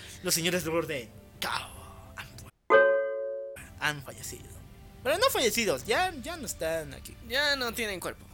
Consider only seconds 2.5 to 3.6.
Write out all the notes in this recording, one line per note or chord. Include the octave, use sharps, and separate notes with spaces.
F#4 A4 C#5